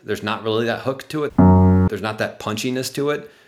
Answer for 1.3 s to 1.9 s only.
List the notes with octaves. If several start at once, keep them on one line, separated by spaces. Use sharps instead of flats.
F#2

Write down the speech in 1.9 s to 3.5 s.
There's not that punchiness to it.